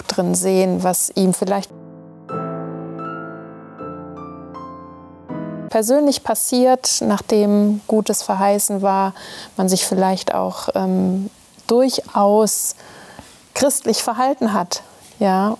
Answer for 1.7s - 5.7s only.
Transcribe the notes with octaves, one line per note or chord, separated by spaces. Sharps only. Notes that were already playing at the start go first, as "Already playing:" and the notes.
Already playing: G#1 G#2 E3 A3 C4
A1 A2 E3 A3 C4 E6
E6
F6
F2 D3 A3 C4 E6
D6
C6
G#2 E3 G#3 B3 B5